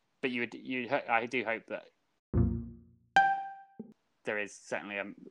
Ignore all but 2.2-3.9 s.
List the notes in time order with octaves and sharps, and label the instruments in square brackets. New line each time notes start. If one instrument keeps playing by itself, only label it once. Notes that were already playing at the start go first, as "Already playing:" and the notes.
[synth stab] B1 F2 A#2
[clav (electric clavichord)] G5